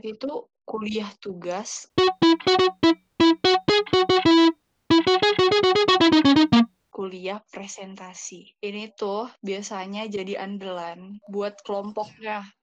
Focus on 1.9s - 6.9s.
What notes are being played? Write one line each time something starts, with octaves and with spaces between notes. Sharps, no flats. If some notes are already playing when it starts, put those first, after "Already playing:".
F#4
E4
F#4
F#4
E4
E4
F#4
G#4
F#4
F#4
E4
E4
F#4
G#4
F#4
G#4
F#4
G#4
F#4
E4
D#4
C#4
D#4
A#3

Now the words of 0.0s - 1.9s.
itu kuliah tugas,